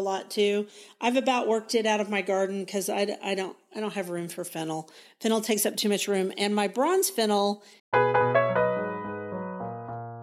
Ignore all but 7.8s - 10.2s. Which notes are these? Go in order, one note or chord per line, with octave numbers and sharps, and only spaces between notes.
B2 G#4 B4
G#4 B4
B2
C#5 E5
F#3
B4 D#5
G#2
G#2
F#3
A#2
A#2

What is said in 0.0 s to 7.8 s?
a lot too. I've about worked it out of my garden because I don't I don't have room for fennel. Fennel takes up too much room, and my bronze fennel